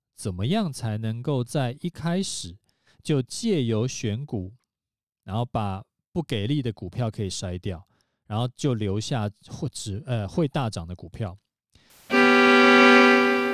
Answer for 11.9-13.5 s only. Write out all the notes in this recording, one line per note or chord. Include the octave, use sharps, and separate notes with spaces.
B3 C#4 G4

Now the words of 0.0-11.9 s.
怎么样才能够在一开始就借由选股，然后把不给力的股票可以筛掉，然后就留下或只呃会大涨的股票。